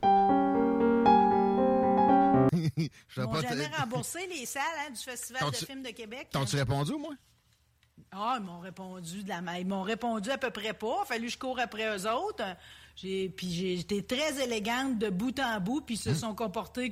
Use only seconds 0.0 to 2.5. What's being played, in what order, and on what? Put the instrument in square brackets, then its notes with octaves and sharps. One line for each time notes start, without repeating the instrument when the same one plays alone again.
[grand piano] G3 G5
C#4
A#3
A#3
G3 G#5
G3
C4
G3
G#5
C#4 G5
C3